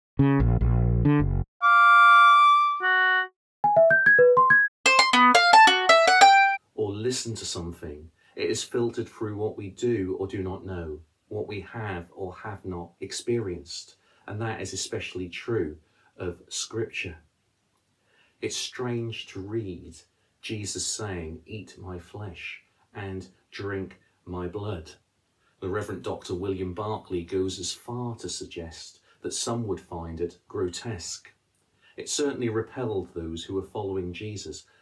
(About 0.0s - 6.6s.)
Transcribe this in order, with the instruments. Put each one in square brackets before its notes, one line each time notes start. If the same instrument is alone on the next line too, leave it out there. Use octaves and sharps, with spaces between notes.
[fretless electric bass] C#3
A#1
A#1
D3
F#1
[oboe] F5 [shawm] D6
[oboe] F#4
[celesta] G#5
E5
G6
G#6
B4
C6
G#6
[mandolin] C5
C6
B3
F5
A5
F#4
E5
F#5
G5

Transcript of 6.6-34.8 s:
or listen to something, it is filtered through what we do or do not know, what we have or have not experienced. And that is especially true of Scripture. It's strange to read Jesus saying, Eat my flesh and drink my blood. The Reverend Dr. William Barclay goes as far to suggest that some would find it grotesque. It certainly repelled those who were following Jesus